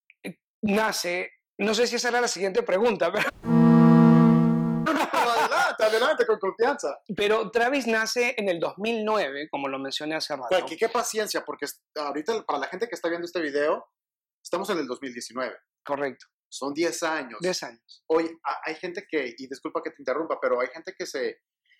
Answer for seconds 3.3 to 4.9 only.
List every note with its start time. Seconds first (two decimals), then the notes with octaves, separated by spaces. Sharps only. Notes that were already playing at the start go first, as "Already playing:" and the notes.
3.46 E3 A#3